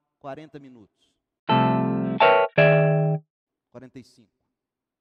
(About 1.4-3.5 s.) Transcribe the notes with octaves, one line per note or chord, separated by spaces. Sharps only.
C2 C3 F3 A3 A4
A#4 B4 C#5 E5 G5 A5
D#3 G#4 D5 E5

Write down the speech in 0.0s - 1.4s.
40 minutos,